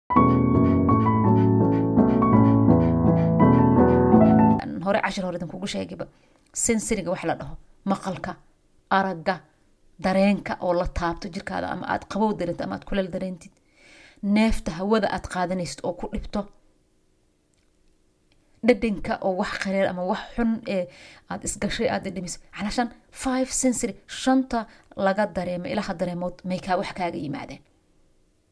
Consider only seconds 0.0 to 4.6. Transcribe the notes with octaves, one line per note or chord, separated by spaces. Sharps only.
B5
E2 B2 A3 C#4 C#6
F#1 F#2 E3 C#4
A1 A2 A3 C#6
B5
A1 A2 F#3 A3 C#4 A5
A1 A2 E3 A3 C#4
B1 B2 A3 C#4
C#6
A1 A2 A3 C#4 B5
E2 E3 B3
A1 A2 E3
E2 B2 A3 C#4 B5
A5
E2 B2 F#3 B3
A1 A2 E3 C#4 F#5
E5
F#5
A5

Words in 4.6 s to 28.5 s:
hore cashir hore kugu sheegayba sensoriga wax la dhaho maqalka aragga dareenka oo la taabto jirkaada ama aad qabow dareentid ama aad kuleel dareentid neefta hawada aad qaadanaysid oo ku dhibto dhadhanka oo wax qareer ama wax xun ee aada isgashay aad dhadhamiso calashan five sensory shanta laga dareemo ilaha dareemood may wax kaaga yimaadeen